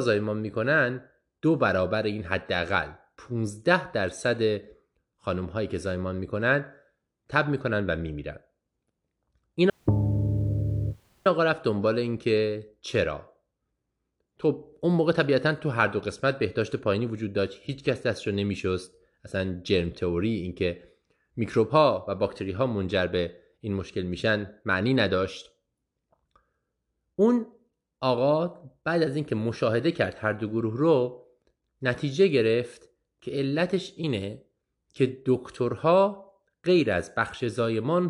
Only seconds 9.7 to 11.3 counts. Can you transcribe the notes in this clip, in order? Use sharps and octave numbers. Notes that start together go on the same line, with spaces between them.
D2 G#2 D4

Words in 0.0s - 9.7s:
زایمان می‌کنن دو برابر این حداقل 15 درصد خانم هایی که زایمان می‌کنن تب می‌کنن و میمیرن. این